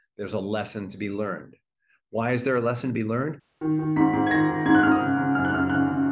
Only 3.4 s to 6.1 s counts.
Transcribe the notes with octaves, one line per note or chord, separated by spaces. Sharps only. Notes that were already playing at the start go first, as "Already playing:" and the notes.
D#3
D#3
G#2 B6
G#2
G#6
D#3 A#6
D#3
G#2 G#6
F#6
G#2 F6
D#6
C#3
C#3
F#2 F6
F#6
F#2 F6
C#3 F#6
C#3